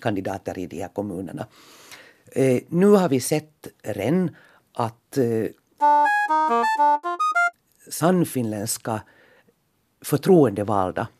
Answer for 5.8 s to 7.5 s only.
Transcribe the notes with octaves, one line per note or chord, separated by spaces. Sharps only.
D4
G#5
D#4
A#3
A5
D4
F4
D#6
F5